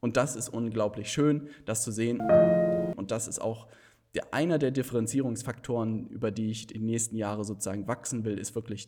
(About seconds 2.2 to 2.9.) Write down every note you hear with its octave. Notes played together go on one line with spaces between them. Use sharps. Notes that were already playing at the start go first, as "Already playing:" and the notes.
Already playing: A2 A3 F5
F3 D#5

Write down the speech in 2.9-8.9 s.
Und das ist auch der, einer der Differenzierungsfaktoren, über die ich die nächsten Jahre sozusagen wachsen will, ist wirklich